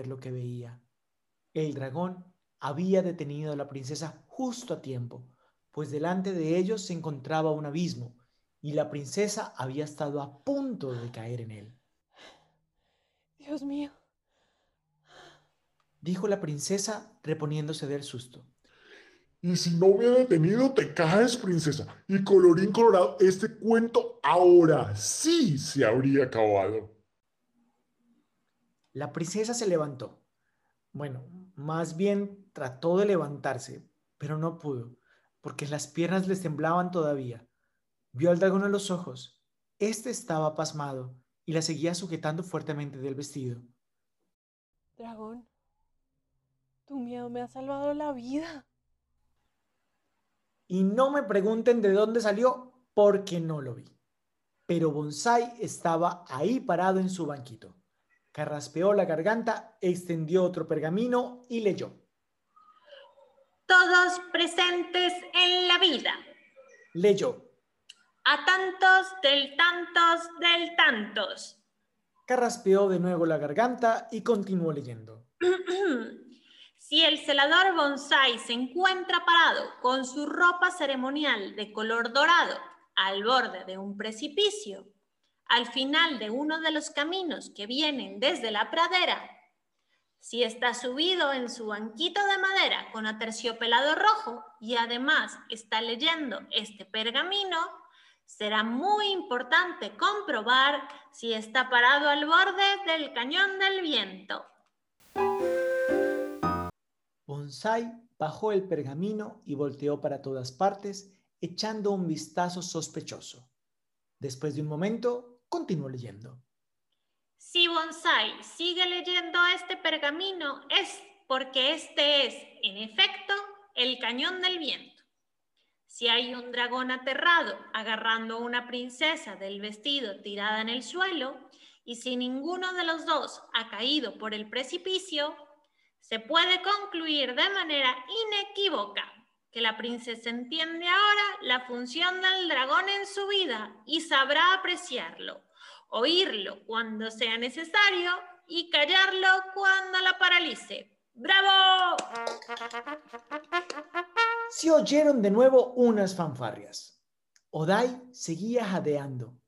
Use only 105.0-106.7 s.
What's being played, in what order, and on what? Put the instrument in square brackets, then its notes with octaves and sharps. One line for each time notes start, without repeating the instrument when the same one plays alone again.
[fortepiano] G4 G#5 B5
[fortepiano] F4 [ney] C5
[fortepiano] D4 F4 G4
F2 D#6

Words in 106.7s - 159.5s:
Bonsai bajó el pergamino y volteó para todas partes, echando un vistazo sospechoso. Después de un momento, continuó leyendo. Si Bonsai sigue leyendo este pergamino, es porque este es, en efecto, el cañón del viento. Si hay un dragón aterrado agarrando a una princesa del vestido tirada en el suelo, y si ninguno de los dos ha caído por el precipicio, se puede concluir de manera inequívoca que la princesa entiende ahora la función del dragón en su vida y sabrá apreciarlo, oírlo cuando sea necesario y callarlo cuando la paralice. ¡Bravo! Se oyeron de nuevo unas fanfarrias. Odai seguía jadeando